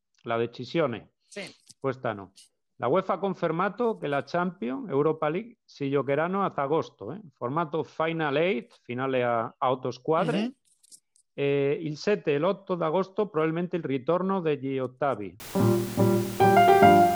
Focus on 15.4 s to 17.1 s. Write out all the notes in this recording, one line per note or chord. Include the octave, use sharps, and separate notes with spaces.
A#2 G3
A#2 G3
A#2 G3 G4 G5
F5
G4 G5
G2 F3 F5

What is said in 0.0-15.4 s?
la decisione sì. quest'anno. La UEFA ha confermato che la Champions Europa League si giocheranno ad agosto, eh? formato Final 8, finale a 8 squadre. Mm-hmm eh, il 7 e l'8 d'agosto probabilmente il ritorno degli ottavi.